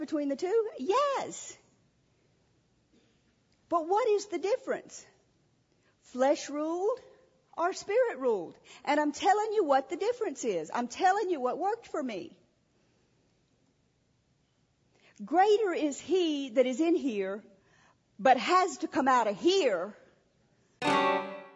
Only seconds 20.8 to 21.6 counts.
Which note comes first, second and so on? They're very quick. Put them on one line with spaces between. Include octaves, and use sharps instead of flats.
B3 D4 G3 C#4 F#3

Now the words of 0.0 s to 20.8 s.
between the two? Yes. But what is the difference? Flesh ruled or spirit ruled? And I'm telling you what the difference is. I'm telling you what worked for me. Greater is he that is in here, but has to come out of here